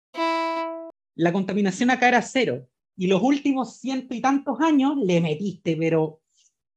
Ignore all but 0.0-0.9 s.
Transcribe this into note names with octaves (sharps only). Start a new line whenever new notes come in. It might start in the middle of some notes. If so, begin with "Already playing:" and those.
E4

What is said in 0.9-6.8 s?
la contaminación acá era cero. Y los últimos ciento y tantos años le metiste, pero.